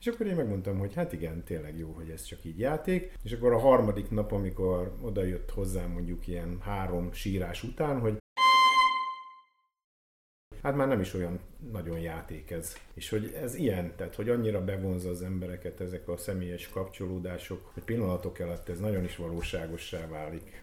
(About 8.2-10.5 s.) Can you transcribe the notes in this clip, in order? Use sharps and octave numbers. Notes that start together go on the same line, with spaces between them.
C6